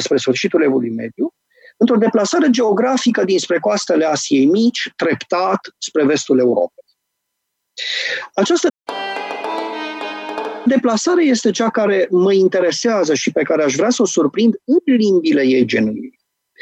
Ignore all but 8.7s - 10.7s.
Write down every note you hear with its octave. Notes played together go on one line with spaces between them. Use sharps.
G3 G4
G3 G#4
G#3
A3 E4
A3
D#4
G#3 D#4
G#3
A3
G#3